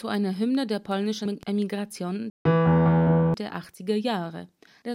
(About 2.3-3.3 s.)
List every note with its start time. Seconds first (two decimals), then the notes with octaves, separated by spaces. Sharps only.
2.45 E3
2.66 E2
2.86 E2
3.07 E3